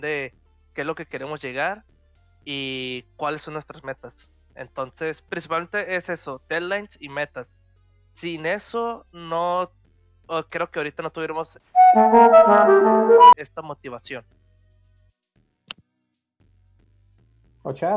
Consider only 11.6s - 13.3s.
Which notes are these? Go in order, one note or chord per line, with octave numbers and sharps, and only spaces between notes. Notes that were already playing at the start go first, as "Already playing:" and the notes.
F#5
A3
A#3
E5
G#3
G4
A3
A#4
B5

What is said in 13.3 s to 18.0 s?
esta motivación. Ocha,